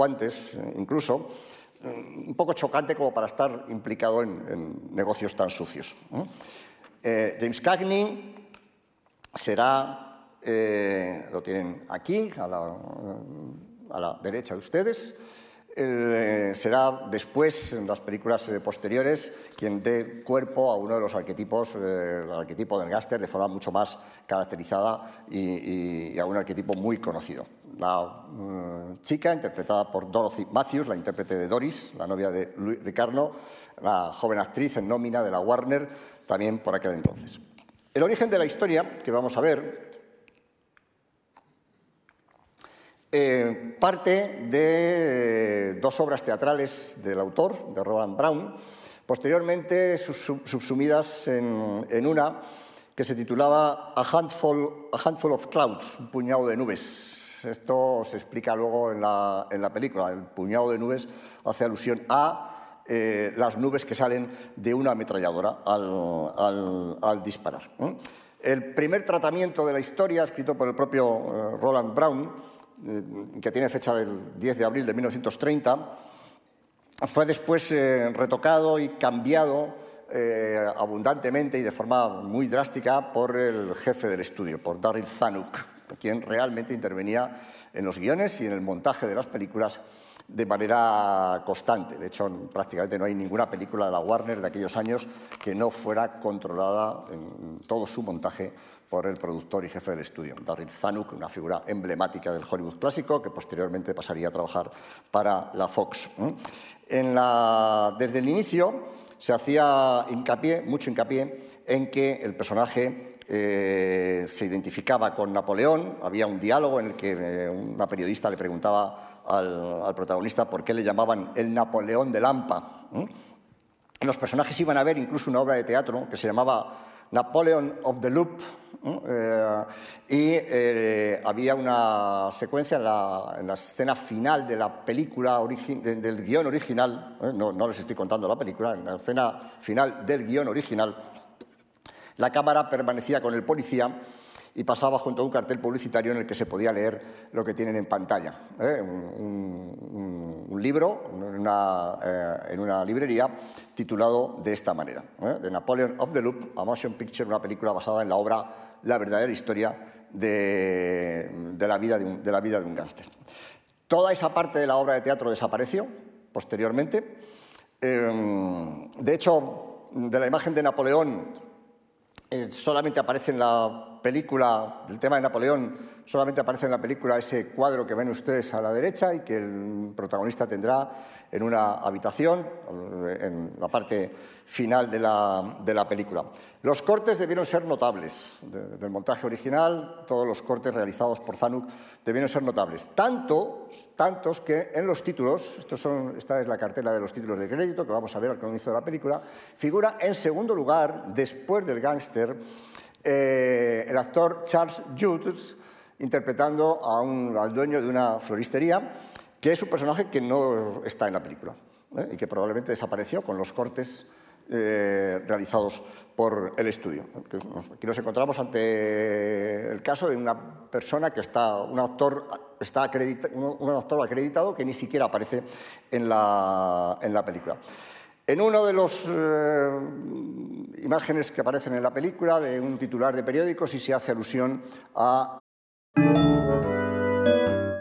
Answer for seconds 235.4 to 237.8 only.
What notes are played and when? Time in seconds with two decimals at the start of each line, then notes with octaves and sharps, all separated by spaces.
235.97 A#2 C#3 E3 A3 D4 D#4 D5
236.15 A1 D2 G#2 D3 E5
236.43 F#3 A3 C#4 G#4
236.62 G2 B3 B4
237.26 A#3 E4 D5
237.46 G2